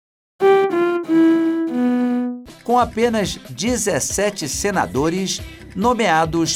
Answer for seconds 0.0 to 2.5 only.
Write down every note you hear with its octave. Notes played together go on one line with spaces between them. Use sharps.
G4
F4
E4
B3